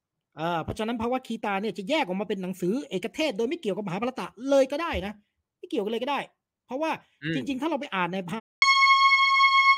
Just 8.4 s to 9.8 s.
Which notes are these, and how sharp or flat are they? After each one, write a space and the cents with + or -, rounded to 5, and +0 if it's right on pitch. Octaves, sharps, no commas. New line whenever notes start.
C#6 -30